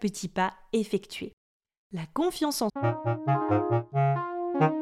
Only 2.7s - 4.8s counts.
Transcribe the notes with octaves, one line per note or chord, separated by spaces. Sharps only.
C#4
A#2 D#4
A#2
C#3 G#4
F4
D#4
G#2 F4
A#2
C#3
F4
C#4
D#3 D#4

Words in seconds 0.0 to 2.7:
petit pas effectué. La confiance en